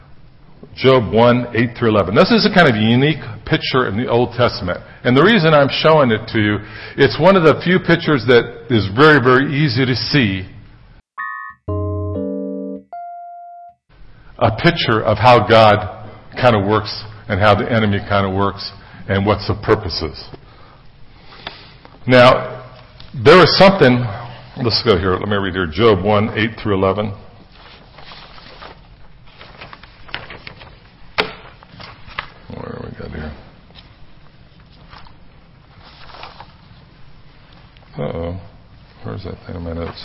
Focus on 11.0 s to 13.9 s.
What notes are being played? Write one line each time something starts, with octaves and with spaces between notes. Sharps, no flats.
C6 C#6 D#6 A6 A#6
F#2 D#4 G#4 D#5 C6
G3 C#4 A4 B4 D5
F5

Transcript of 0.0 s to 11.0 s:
Job 1, 8 through 11. This is a kind of unique picture in the Old Testament. And the reason I'm showing it to you, it's one of the few pictures that is very, very easy to see